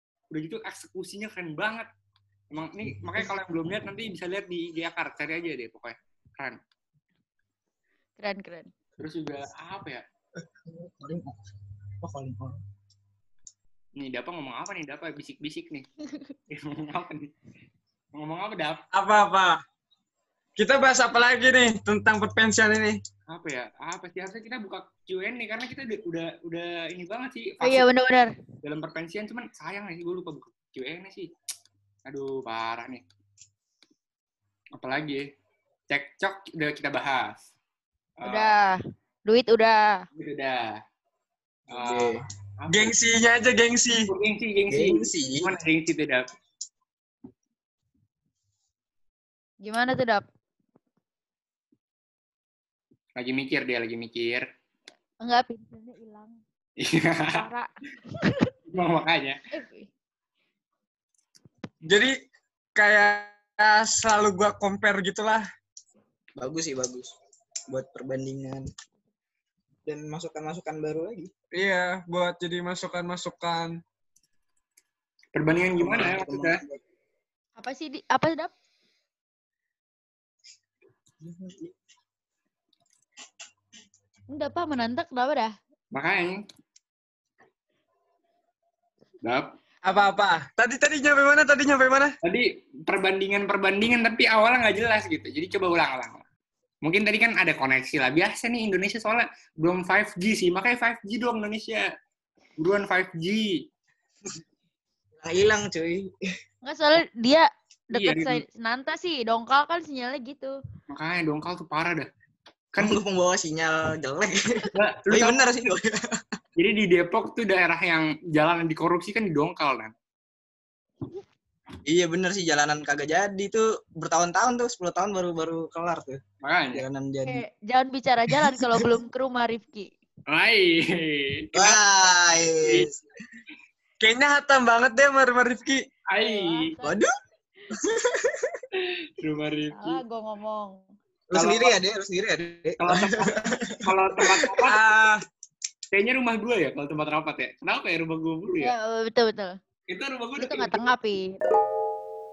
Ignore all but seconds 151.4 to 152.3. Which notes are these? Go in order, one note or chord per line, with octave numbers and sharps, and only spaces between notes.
A4 C5 D#5 F5 G#5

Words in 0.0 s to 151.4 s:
Udah gitu eksekusinya keren banget. Emang ini makanya kalau yang belum lihat nanti bisa lihat di IG Akar, cari aja deh pokoknya. Keren. Keren keren. Terus juga apa ya? Oh, calling out. Nih, Dapa ngomong apa nih? Dapa bisik-bisik nih. ngomong apa nih? Ngomong apa, Dap? Apa-apa. Kita bahas apa lagi nih tentang perpensian ini? Apa ya? Apa sih? Harusnya kita buka Q&A karena kita udah, udah, udah ini banget sih. Oh iya benar-benar. dalam perpensian cuman sayang nih gue lupa buka Q&A sih aduh parah nih apalagi ya? cekcok udah kita bahas Udah. Duit udah. itu udah Oke. Gengsinya aja gengsi. Gengsi gengsi Gengsi. gimana gengsi tuh Dap? Gimana tuh dap? lagi mikir dia lagi mikir Enggak pinternya hilang. iya makanya Jadi kayak selalu gua compare gitulah. Bagus sih, bagus. Buat perbandingan. Dan masukan-masukan baru lagi. Iya, buat jadi masukan-masukan. perbandingan gimana ya maksudnya apa sih di, apa sih dap? Udah pak menantak kenapa dah? makanya Dap Apa-apa. Tadi tadi nyampe mana? Tadi nyampe mana? tadi perbandingan perbandingan tapi awalnya nggak jelas gitu jadi coba ulang ulang mungkin tadi kan ada koneksi lah biasa nih Indonesia soalnya belum 5G sih makanya 5G dong Indonesia buruan 5G Hilang, cuy. Enggak soalnya dia Iya, deket gitu. saya Nanta sih, dongkal kan sinyalnya gitu. makanya dongkal tuh parah dah kan lu pembawa sinyal jelek. Lu tau, bener sih. jadi di Depok tuh daerah yang jalan dikorupsi kan di dongkal kan iya bener sih jalanan kagak jadi tuh bertahun-tahun tuh 10 tahun baru baru kelar tuh makanya jalanan jadi. Eh, jangan bicara jalan kalau belum ke rumah Rifki. Hai. Wah, yes. Kayaknya hatam banget deh sama rumah Rifki. Hai. Waduh, Rumah Rifki. Salah gue ngomong. lu Kalau- sendiri ya, Dek? Lu sendiri ya, Dek? Kalau tempat kalau tempat rapat Ah, kayaknya rumah gue ya kalau tempat rapat ya. Kenapa ya rumah gue dulu ya? Ya, betul betul. Itu rumah gue Itu udah tengah-tengah pin.